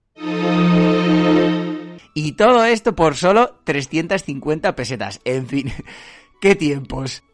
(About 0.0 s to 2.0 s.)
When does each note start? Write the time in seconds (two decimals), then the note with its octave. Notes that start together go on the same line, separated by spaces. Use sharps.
0.14 F3 D#4 A4 D#5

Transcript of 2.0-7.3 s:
Y todo esto por solo 350 pesos en fin, qué tiempos.